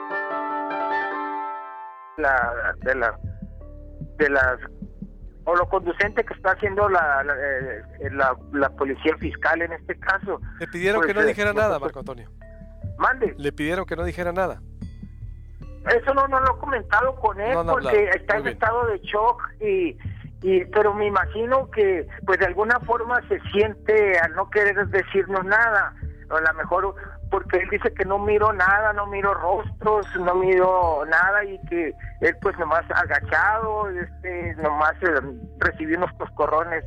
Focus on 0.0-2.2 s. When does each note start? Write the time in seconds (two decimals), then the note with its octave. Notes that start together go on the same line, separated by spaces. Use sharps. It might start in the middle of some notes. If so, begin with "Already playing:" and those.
Already playing: D4 G4 A4 C5
0.10 G3 D5
0.30 D4 E5
0.50 D4
0.70 G3 G5
0.80 E5
0.90 G3 A5
1.01 G5
1.11 D4 C5